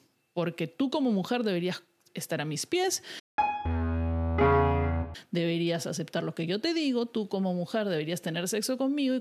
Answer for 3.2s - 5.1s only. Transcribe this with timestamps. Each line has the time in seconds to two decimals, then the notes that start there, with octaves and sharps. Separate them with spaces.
3.38 G#5
3.65 E2
4.38 C#3 G#4